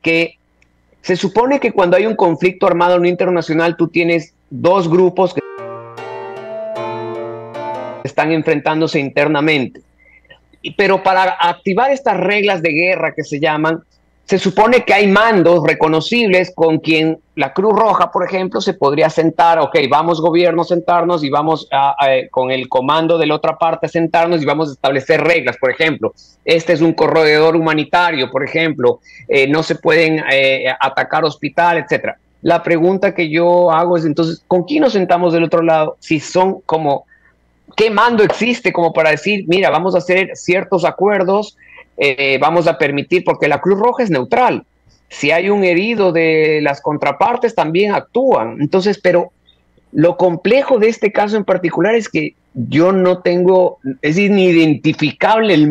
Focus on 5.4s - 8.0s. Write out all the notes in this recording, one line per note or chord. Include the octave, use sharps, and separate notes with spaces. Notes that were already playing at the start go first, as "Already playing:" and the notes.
Already playing: G4 A#4
A#2
A3 G4 A#4
A3
A#2 F4 A4
A#2
A3 D4 F4
C4 D#4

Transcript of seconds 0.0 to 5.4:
Que se supone que cuando hay un conflicto armado no internacional, tú tienes dos grupos que